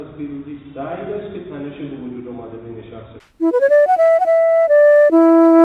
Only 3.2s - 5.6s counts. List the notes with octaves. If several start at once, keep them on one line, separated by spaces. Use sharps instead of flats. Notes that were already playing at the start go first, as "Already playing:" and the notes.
E4
B4
C#5
D5
F#5
E5
F#5
E5
D5
E4